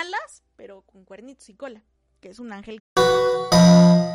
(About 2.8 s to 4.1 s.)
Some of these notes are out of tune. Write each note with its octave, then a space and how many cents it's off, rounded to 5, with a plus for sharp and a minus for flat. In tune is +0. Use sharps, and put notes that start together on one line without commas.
F#4 +15 B4 +0
F3 +0 D#5 +10 B5 +0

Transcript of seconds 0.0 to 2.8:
alas, pero con cuernitos y cola, que es un ángel